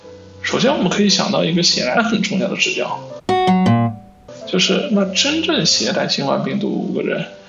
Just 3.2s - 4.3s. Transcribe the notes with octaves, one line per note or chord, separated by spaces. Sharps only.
F#4
F#3
A#2